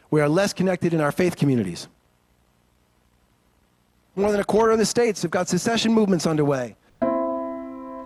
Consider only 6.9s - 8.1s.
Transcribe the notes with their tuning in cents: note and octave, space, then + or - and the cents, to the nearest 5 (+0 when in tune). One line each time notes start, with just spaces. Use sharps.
C4 +10 E4 +15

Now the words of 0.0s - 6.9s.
We are less connected in our faith communities. More than a quarter of the states have got secession movements underway.